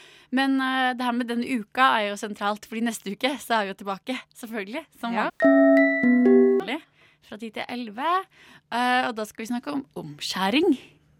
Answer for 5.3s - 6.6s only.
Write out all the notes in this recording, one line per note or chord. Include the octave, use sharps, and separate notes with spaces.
C#4 E5 A#6
B6
B3
G4